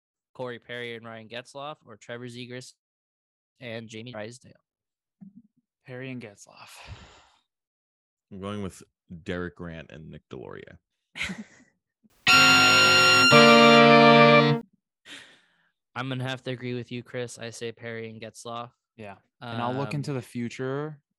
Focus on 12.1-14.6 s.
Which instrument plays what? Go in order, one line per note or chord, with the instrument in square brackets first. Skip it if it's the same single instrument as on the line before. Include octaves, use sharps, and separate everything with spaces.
[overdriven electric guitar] C4 F#4 [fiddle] F6
[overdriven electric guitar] D3 [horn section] A#3 [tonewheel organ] D5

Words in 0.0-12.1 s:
corey perry and ryan getzlaf or trevor zegras and jamie drysdale Perry and Getzlaf. I'm going with Derek Grant and Nick Deslauriers.